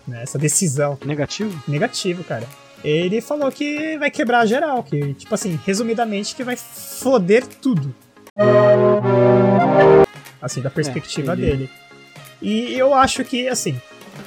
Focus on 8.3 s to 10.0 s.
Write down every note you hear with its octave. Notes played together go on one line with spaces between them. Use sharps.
B2 G#3 D#5
B2 G3
C3 D#3 G3 F5
D5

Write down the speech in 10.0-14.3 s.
Assim, da perspectiva ele- dele. E eu acho que, assim,